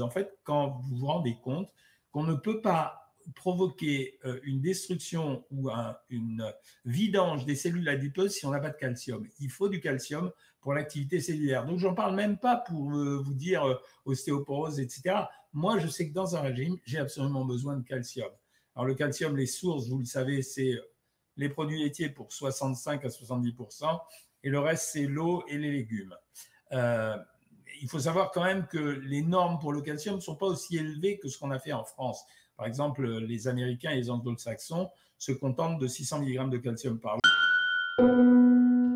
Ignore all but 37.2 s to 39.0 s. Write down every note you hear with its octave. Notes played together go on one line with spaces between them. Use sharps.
F6 F#6 G7
B3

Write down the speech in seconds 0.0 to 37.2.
En fait, quand vous vous rendez compte qu'on ne peut pas provoquer euh, une destruction ou une vidange des cellules adipeuses si on n'a pas de calcium. Il faut du calcium pour l'activité cellulaire. Donc, j'en parle même pas pour euh, vous dire euh, ostéoporose, etc. Moi, je sais que dans un régime, j'ai absolument besoin de calcium. Alors, le calcium, les sources, vous le savez, c'est les produits laitiers pour 65 à 70 et le reste, c'est l'eau et les légumes. il faut savoir quand même que les normes pour le calcium ne sont pas aussi élevées que ce qu'on a fait en France. Par exemple, les Américains et les anglo-saxons se contentent de 600 mg de calcium par